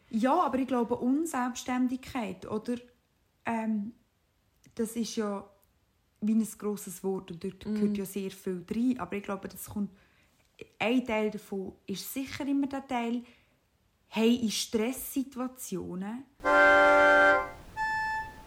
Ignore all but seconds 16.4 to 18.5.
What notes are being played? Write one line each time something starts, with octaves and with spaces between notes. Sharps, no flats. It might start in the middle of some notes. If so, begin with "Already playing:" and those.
D4 F4 G4 C5
A5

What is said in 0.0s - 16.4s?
Ja, aber ich glaube, Unselbstständigkeit, oder? Ähm, das ist ja wie ein grosses Wort und dort gehört ja sehr viel rein. Aber ich glaube, das kommt... Ein Teil davon ist sicher immer der Teil, hey, in Stresssituationen